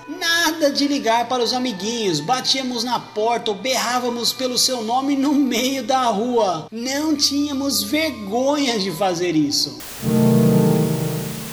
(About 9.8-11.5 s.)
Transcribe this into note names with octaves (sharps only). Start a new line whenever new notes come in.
C3 D#3 E3 F#3 G3 A3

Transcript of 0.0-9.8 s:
Nada de ligar para os amiguinhos, batíamos na porta ou berrávamos pelo seu nome no meio da rua. Não tínhamos vergonha de fazer isso.